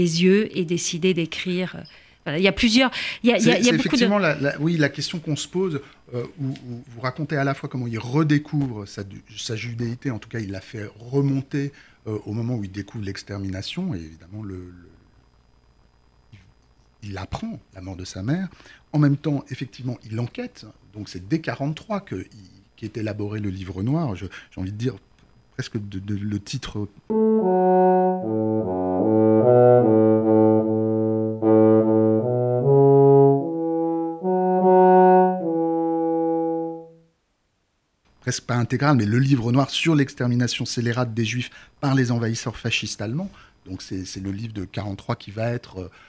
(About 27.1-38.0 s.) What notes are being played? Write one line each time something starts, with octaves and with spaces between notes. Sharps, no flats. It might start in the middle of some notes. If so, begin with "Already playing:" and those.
Already playing: A3
F#3
A2
F#2
A2
B2
A2
A2
A2
A2
A2
B2
C#3
E3
F#3
F#3
E3